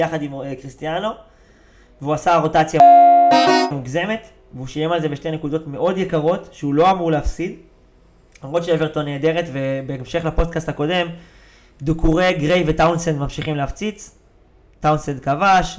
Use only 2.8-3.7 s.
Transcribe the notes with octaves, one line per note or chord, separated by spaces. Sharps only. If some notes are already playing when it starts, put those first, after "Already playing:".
Already playing: C#4 F4
C4 D#4
D#4 F#4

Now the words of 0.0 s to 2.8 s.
יחד עם אה, קריסטיאנו, והוא עשה רוטציה